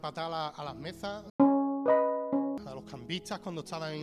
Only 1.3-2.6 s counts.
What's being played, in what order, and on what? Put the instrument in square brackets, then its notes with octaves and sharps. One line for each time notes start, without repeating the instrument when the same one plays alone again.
[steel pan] C#4
B4 D#5 B5
C#4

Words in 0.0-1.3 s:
patada a las mesas,